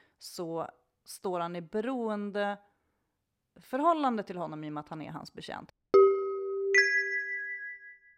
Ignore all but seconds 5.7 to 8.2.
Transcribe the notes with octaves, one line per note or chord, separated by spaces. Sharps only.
G4
G#6 B6